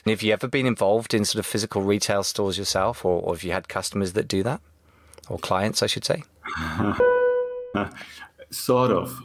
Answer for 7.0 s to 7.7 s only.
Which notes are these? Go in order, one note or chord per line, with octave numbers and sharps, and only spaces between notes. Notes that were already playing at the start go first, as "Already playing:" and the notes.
Already playing: B4